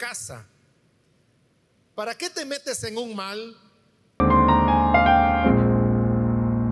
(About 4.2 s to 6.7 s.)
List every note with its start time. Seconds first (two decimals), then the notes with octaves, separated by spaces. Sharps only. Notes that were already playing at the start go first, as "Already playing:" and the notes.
Already playing: D#2 D3 G#3 C4 D6
4.30 C6
4.48 A#5
4.68 G#5
4.94 F5
5.06 G5
5.44 A#1 A#2 G#3 C4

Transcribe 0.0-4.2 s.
casa. ¿Para qué te metes en un mal?